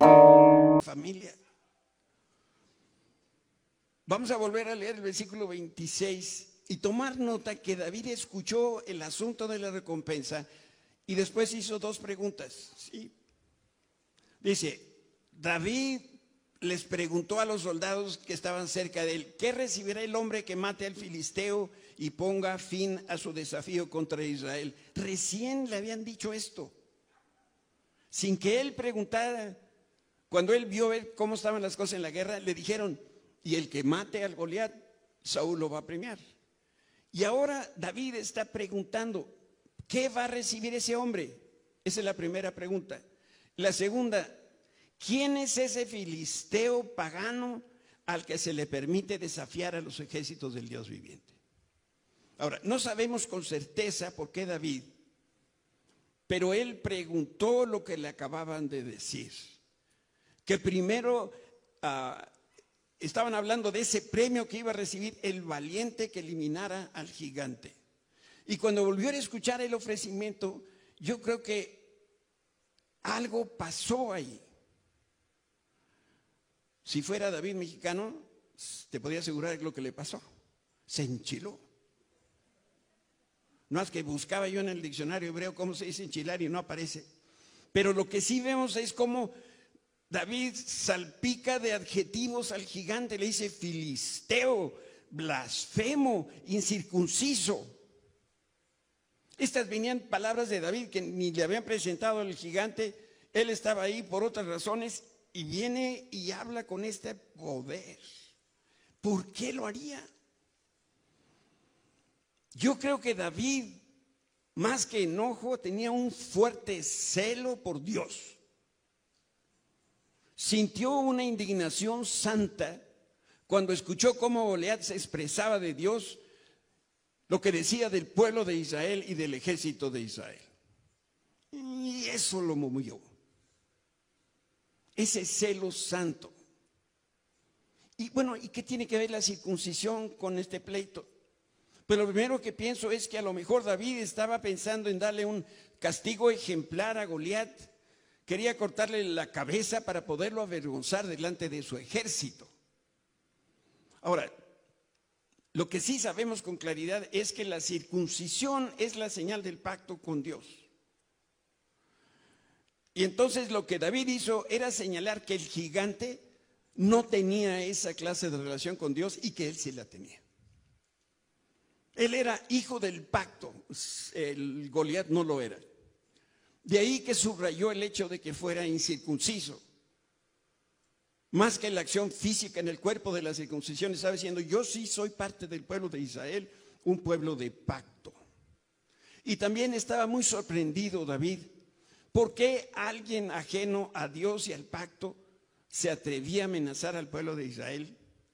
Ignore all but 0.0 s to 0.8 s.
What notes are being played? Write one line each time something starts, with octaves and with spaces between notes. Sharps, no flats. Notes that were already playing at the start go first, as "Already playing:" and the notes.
D3 D#3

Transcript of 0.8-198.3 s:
familia. Vamos a volver a leer el versículo 26 y tomar nota que David escuchó el asunto de la recompensa y después hizo dos preguntas. ¿sí? Dice, David les preguntó a los soldados que estaban cerca de él, ¿qué recibirá el hombre que mate al filisteo y ponga fin a su desafío contra Israel? Recién le habían dicho esto, sin que él preguntara. Cuando él vio ver cómo estaban las cosas en la guerra, le dijeron, y el que mate al Goliat, Saúl lo va a premiar. Y ahora David está preguntando, ¿qué va a recibir ese hombre? Esa es la primera pregunta. La segunda, ¿Quién es ese filisteo pagano al que se le permite desafiar a los ejércitos del Dios viviente? Ahora, no sabemos con certeza por qué David, pero él preguntó lo que le acababan de decir. Que primero ah, estaban hablando de ese premio que iba a recibir el valiente que eliminara al gigante. Y cuando volvió a escuchar el ofrecimiento, yo creo que algo pasó ahí. Si fuera David mexicano, te podría asegurar lo que le pasó. Se enchiló. No es que buscaba yo en el diccionario hebreo cómo se dice enchilar y no aparece. Pero lo que sí vemos es cómo David salpica de adjetivos al gigante, le dice filisteo, blasfemo, incircunciso. Estas venían palabras de David que ni le habían presentado al gigante, él estaba ahí por otras razones y viene y habla con este poder. ¿Por qué lo haría? Yo creo que David más que enojo, tenía un fuerte celo por Dios. Sintió una indignación santa cuando escuchó cómo Goliat se expresaba de Dios, lo que decía del pueblo de Israel y del ejército de Israel. Y eso lo movió. Ese celo santo. Y bueno, ¿y qué tiene que ver la circuncisión con este pleito? Pero lo primero que pienso es que a lo mejor David estaba pensando en darle un castigo ejemplar a Goliat. Quería cortarle la cabeza para poderlo avergonzar delante de su ejército. Ahora, lo que sí sabemos con claridad es que la circuncisión es la señal del pacto con Dios. Y entonces lo que David hizo era señalar que el gigante no tenía esa clase de relación con Dios y que él sí la tenía. Él era hijo del pacto, el Goliat no lo era. De ahí que subrayó el hecho de que fuera incircunciso. Más que la acción física en el cuerpo de la circuncisión, estaba diciendo, yo sí soy parte del pueblo de Israel, un pueblo de pacto. Y también estaba muy sorprendido David, ¿por qué alguien ajeno a Dios y al pacto se atrevía a amenazar al pueblo de Israel?